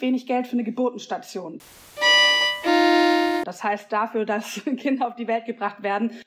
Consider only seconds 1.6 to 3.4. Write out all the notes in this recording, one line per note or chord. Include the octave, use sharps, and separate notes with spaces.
D5 B5
D#4 F4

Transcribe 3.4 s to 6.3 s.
Das heißt dafür, dass Kinder auf die Welt gebracht werden,